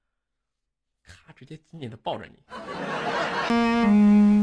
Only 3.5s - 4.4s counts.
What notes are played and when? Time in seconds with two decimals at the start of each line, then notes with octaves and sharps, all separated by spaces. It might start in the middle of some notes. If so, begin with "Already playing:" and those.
Already playing: A#3
3.83 G#3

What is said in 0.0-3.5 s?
咔，直接紧紧的抱着你，